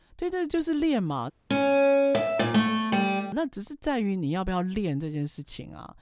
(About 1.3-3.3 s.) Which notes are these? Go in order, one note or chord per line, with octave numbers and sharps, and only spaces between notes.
C#4
E5
A#2
A3
G3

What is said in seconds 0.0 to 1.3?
对，这就是练嘛。